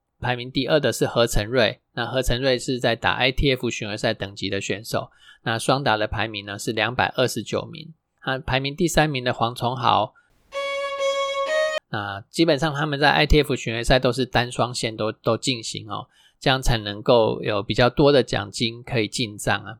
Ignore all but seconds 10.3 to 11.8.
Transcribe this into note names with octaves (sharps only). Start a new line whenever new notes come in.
C#5
C#5
D#5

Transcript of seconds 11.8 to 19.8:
那基本上他们在 ITF 巡回赛都是单双线都都进行哦，这样才能够有比较多的奖金可以进账啊。